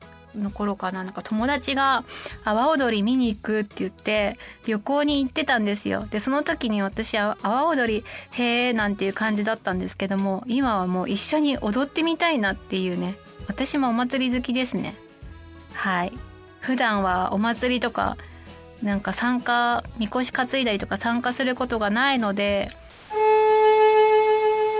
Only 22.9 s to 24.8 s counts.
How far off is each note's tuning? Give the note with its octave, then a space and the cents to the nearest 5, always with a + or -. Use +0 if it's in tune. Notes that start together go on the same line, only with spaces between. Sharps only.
A4 -35